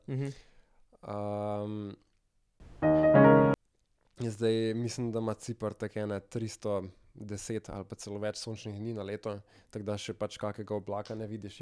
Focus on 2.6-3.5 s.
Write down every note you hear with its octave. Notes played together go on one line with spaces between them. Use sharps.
D#2 D#5
D#5
C#3 G#3 C#4
A#4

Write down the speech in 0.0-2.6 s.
Mhm. Um,